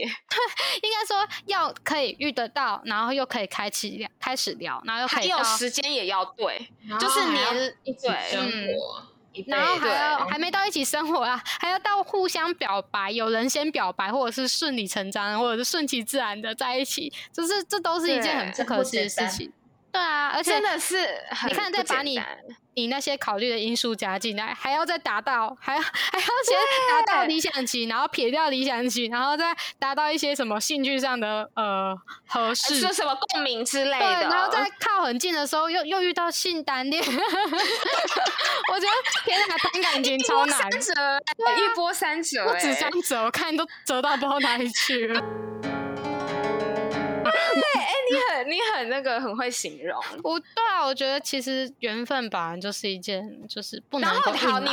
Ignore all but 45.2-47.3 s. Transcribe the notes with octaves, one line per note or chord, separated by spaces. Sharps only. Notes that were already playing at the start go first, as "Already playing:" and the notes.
Already playing: A2 F3 G#4
F#2 C#3 F3
C#4
D4
F4
F#4
F#2 C#3 F3 G#4
A3
G#3
A3
F#2 D3 F3 G#3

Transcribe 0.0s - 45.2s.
对，应该说要可以遇得到，然后又可以开启聊，开始聊，然后又可以有时间也要对，就是连一起生活。然后还要还没到一起生活啊，还要到互相表白，有人先表白，或者是顺理成章，或者是顺其自然的在一起，就是这都是一件很不可思议的事情。对啊，而且真的是你看，再把你。你那些考虑的因素加进来，还要再达到，还要还要先达到理想型，然后撇掉理想型，然后再达到一些什么兴趣上的呃合适，说什么共鸣之类的，然后在靠很近的时候又又遇到性单恋， 我觉得天哪，单感情超难，一波三折，不止三折，我看都折到不知道哪里去了。